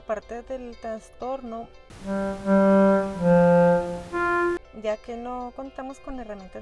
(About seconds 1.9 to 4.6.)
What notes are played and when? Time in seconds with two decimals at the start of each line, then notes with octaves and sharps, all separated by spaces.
1.99 G3
2.43 G3
3.17 F3
4.13 F4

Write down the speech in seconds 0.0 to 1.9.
parte del trastorno,